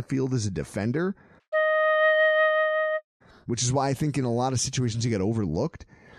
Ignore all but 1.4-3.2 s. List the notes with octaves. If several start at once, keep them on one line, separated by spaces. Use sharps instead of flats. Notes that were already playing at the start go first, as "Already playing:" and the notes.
D#5